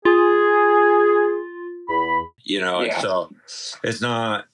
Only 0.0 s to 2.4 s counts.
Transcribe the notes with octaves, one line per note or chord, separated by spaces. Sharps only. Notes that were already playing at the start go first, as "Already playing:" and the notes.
F4 G#4
E2 B5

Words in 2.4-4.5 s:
You know, and so it's not.